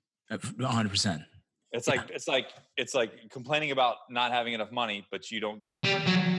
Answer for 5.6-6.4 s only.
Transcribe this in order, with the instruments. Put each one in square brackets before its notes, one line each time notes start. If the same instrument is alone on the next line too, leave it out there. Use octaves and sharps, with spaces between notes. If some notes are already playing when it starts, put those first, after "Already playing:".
[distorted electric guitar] G3
F#3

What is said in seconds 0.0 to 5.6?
Uh, 100. percent It's like it's like it's like complaining about not having enough money, but you don't